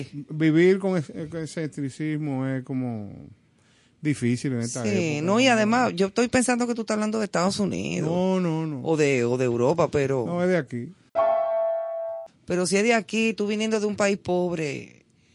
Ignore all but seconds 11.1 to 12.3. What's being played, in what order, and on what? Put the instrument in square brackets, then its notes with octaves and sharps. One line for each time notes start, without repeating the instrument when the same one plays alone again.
[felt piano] E5 F5 G5 A5 C#6